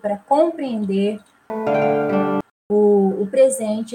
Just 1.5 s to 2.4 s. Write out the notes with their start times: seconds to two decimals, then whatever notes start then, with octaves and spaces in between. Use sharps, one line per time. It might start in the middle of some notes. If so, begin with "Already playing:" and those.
Already playing: A3 B4
1.66 D3 F5
1.74 G5
1.82 F5
2.09 G3 D4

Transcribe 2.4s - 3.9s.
o, o presente